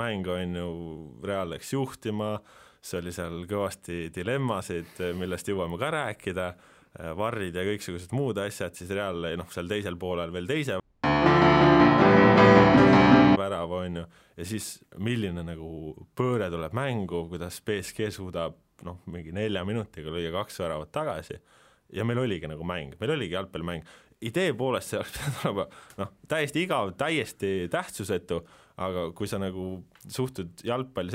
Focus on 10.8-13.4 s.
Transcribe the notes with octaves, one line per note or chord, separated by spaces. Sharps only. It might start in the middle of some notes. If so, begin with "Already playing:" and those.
D2
D3 F3
D2
D3 F3
A#1
A2 E3 G3
A#1
A2 E3 G3
D2
C3 G3
D2
C3 G3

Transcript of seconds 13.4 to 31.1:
värava, on ju, ja siis milline nagu pööre tuleb mängu, kuidas BSG suudab noh, mingi nelja minutiga lüüa kaks väravat tagasi ja meil oligi nagu mäng, meil oligi jalgpallimäng, idee poolest see oleks pidanud olema noh, täiesti igav, täiesti tähtsusetu, aga kui sa nagu suhtud jalgpalli